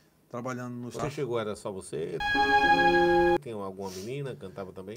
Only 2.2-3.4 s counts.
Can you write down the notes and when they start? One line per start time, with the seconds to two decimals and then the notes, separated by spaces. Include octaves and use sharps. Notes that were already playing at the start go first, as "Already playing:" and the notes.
Already playing: G#5
2.34 C#3
2.64 F3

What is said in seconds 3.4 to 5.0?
Tinha alguma menina, cantava também?